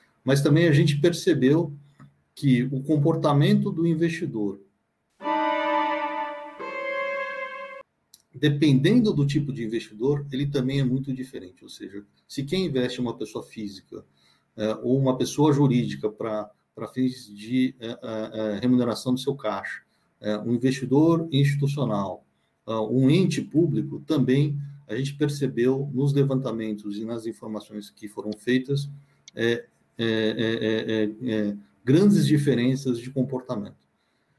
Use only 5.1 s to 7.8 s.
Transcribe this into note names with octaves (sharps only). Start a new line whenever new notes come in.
D4 D#4 D5 A5 B5
C5 C#5 C6